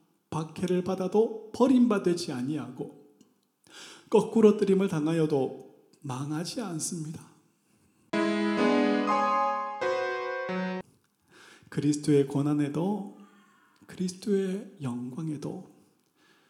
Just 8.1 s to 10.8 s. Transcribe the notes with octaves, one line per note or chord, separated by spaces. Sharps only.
G#3 E4
G#3 B3 D4 G#4
C#5 G#5 C6 D#6
F#4 B4 C5
F#3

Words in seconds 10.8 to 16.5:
그리스도의 고난에도 그리스도의 영광에도